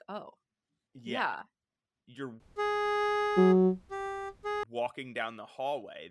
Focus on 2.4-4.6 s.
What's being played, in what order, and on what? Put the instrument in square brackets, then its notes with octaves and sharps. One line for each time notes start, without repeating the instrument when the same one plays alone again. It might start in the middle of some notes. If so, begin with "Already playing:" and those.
[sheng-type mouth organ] G#4
[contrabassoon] F#3
[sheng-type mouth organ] G4
G#4